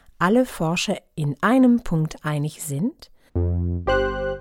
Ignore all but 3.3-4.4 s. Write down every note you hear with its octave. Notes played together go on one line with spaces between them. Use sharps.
F2
G1 G4 C5 F#6